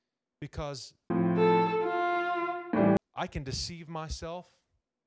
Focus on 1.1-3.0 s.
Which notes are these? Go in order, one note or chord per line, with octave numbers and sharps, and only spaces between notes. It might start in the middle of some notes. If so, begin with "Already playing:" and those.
Already playing: A2 F3 C4
A4
F4
A2 E3 G3 D4 G4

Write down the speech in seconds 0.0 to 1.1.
because